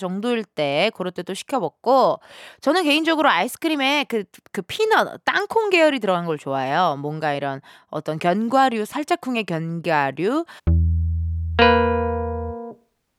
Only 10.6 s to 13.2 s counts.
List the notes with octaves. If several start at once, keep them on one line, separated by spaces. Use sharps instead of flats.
E2
A#3 B4